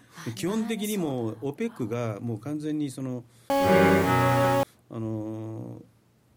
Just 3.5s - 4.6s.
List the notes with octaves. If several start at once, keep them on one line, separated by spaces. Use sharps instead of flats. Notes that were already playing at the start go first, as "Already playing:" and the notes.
Already playing: C#4
F#2 E3 G3
B2 F#3 C#4